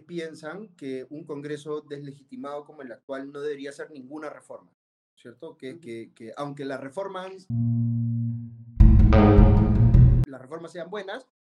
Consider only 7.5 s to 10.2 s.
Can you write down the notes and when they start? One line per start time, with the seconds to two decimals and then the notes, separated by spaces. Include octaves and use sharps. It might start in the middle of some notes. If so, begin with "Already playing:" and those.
Already playing: A#2
8.80 A2
8.99 G#2
9.12 A2
9.18 G#2
9.38 A2
9.57 A2
9.75 A#2
9.94 B2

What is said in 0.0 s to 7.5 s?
piensan que un Congreso deslegitimado como el actual no debería hacer ninguna reforma, ¿cierto? Que, que, aunque las reformas,